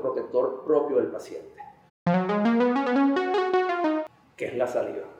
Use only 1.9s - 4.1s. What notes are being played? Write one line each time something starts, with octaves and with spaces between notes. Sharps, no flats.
F3
F#3
G#3
A#3
B3
C#4
B3
C#4
F#4
G#4
F#4
F#4
F4
D#4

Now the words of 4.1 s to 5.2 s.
que es la saliva.